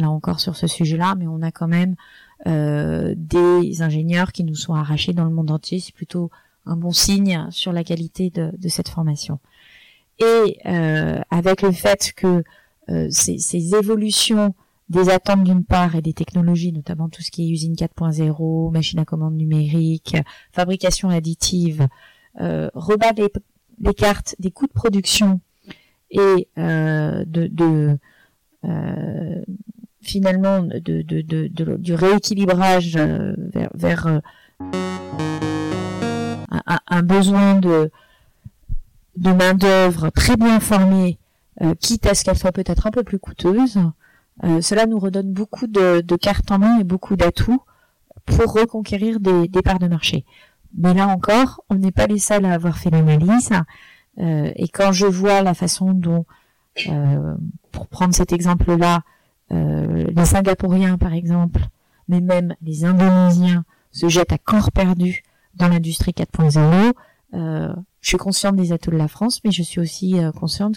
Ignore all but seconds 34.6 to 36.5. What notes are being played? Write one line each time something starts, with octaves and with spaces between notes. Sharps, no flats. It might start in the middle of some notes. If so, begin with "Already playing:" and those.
Already playing: F#2
F#3
C#4
G#1
D#3
G#2 D#3
G#2 F#3
D#3 A#3